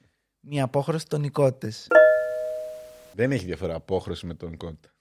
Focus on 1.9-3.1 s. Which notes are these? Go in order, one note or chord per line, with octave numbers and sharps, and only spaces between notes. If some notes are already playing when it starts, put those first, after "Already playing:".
B4 D#5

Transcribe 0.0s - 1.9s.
Μία απόχρωση τονικότητες.